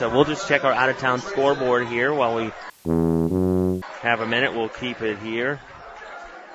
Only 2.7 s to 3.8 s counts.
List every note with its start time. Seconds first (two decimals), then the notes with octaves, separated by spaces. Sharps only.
2.86 E2
3.30 F#2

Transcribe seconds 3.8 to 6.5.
have a minute. We'll keep it here.